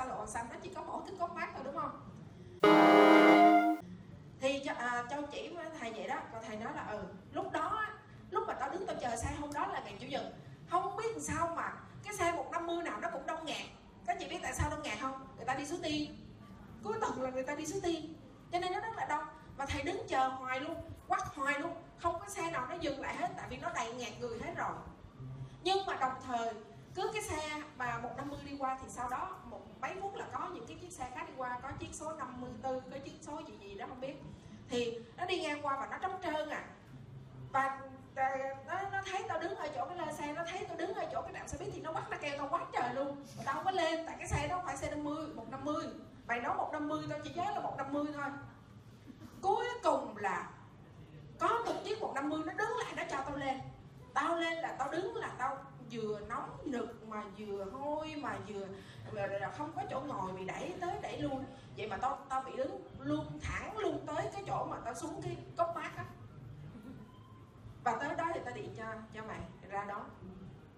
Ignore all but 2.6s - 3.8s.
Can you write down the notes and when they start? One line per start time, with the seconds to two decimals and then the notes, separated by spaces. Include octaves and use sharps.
2.64 E3 F3 G3 G#3 D#4 G#4
3.13 F5